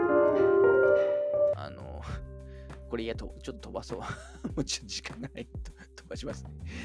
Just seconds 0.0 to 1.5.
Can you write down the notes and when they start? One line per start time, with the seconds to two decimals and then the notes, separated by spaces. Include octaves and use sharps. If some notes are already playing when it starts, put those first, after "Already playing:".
Already playing: F4 G#4
0.09 D4
0.23 D#4
0.33 G4
0.38 F4
0.53 G4
0.64 A#4
0.73 C5
0.83 D5
1.34 D5